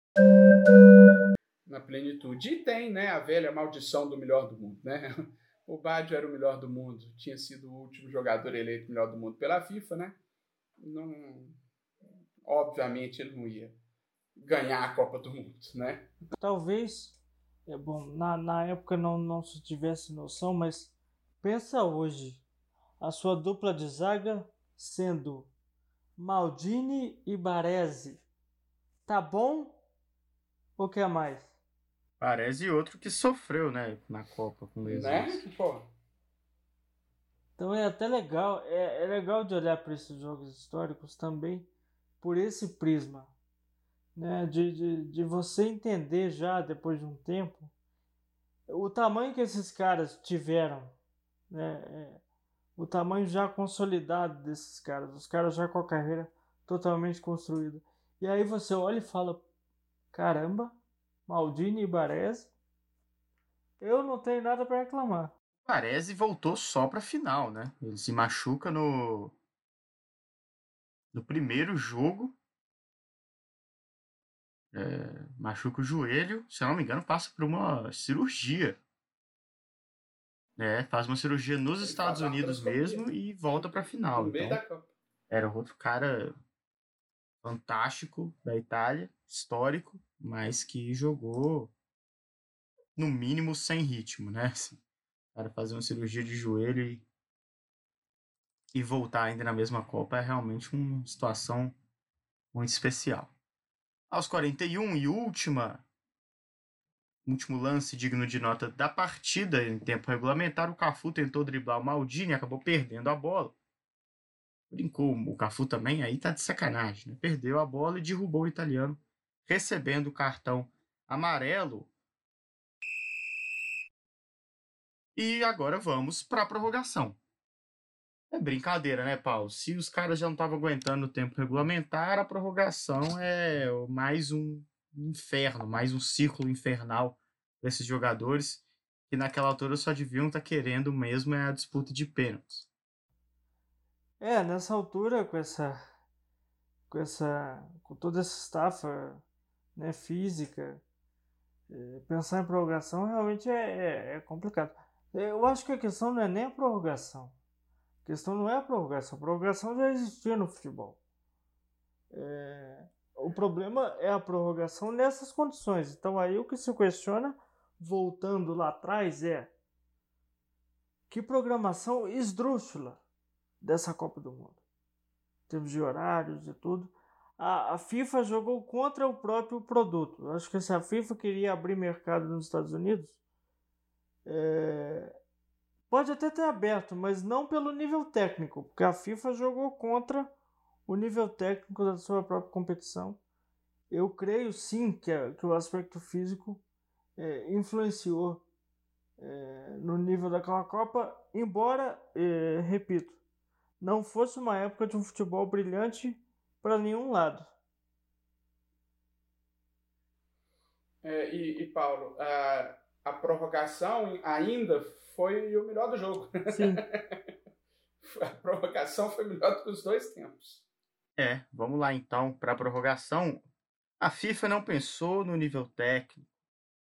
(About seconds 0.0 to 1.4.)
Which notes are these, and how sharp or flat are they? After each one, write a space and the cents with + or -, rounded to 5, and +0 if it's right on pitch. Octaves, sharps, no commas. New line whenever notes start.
G3 +0 C5 +0
G3 +5 B4 +0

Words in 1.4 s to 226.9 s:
na plenitude. E tem, né, a velha maldição do melhor do mundo, né? O Baggio era o melhor do mundo, tinha sido o último jogador eleito melhor do mundo pela FIFA, né? Não, obviamente ele não ia ganhar a Copa do Mundo, né? Talvez, é bom, na, na época não, não se tivesse noção, mas pensa hoje, a sua dupla de zaga sendo Maldini e Baresi. Tá bom? Ou quer mais? Baresi outro que sofreu, né, na Copa com lesões. Né? Pô. Então é até legal, é, é legal de olhar para esses jogos históricos também por esse prisma né, de, de, de você entender já depois de um tempo o tamanho que esses caras tiveram, né, é, o tamanho já consolidado desses caras, os caras já com a carreira totalmente construída. E aí você olha e fala: caramba, Maldini e Baresi, eu não tenho nada para reclamar. Baresi voltou só para final, né? Ele se machuca no no primeiro jogo é, machuca o joelho, se eu não me engano, passa por uma cirurgia. É, faz uma cirurgia nos Estados Unidos mesmo e volta para a final. No então, da Copa. Era outro cara fantástico da Itália, histórico, mas que jogou no mínimo sem ritmo, né? Assim, o cara fazer uma cirurgia de joelho e, e voltar ainda na mesma Copa é realmente uma situação muito especial. Aos 41 e última último lance digno de nota da partida em tempo regulamentar, o Cafu tentou driblar o Maldini e acabou perdendo a bola. Brincou o Cafu também, aí tá de sacanagem, né? Perdeu a bola e derrubou o italiano, recebendo o cartão amarelo. E agora vamos para a prorrogação. É brincadeira, né, Paulo? Se os caras já não estavam aguentando o tempo regulamentar, a prorrogação é mais um inferno, mais um círculo infernal para esses jogadores que naquela altura só deviam estar tá querendo mesmo é a disputa de pênaltis. É, nessa altura, com essa. com essa. com toda essa estafa né, física, é, pensar em prorrogação realmente é, é, é complicado. Eu acho que a questão não é nem a prorrogação questão não é a prorrogação. A prorrogação já existia no futebol. É... O problema é a prorrogação nessas condições. Então aí o que se questiona, voltando lá atrás, é que programação esdrúxula dessa Copa do Mundo. Em termos de horários e tudo. A, a FIFA jogou contra o próprio produto. acho que se a FIFA queria abrir mercado nos Estados Unidos, é, Pode até ter aberto, mas não pelo nível técnico, porque a FIFA jogou contra o nível técnico da sua própria competição. Eu creio sim que, a, que o aspecto físico é, influenciou é, no nível daquela Copa, embora, é, repito, não fosse uma época de um futebol brilhante para nenhum lado. É, e, e, Paulo, a, a prorrogação ainda foi o melhor do jogo. Sim. a prorrogação foi melhor do que os dois tempos. É, vamos lá então para a prorrogação. A FIFA não pensou no nível técnico.